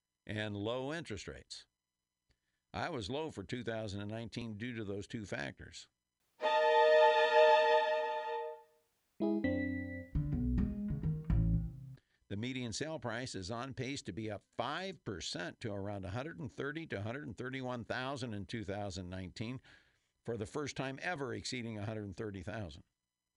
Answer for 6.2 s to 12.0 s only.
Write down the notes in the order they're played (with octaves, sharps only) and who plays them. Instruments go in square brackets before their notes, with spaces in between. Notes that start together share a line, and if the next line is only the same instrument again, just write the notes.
[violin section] A#4 D#5 A5
[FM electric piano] G#3 E4 G#4
F#2 C4 D4 B6
[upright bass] D3
B1
G#3
C#3
D#3
A1
C3